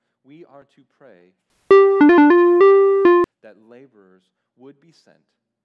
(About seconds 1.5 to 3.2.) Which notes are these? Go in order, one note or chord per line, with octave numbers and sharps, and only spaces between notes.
G4
D4
F4
D4
F4
G4
F4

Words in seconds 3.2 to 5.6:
that laborers would be sent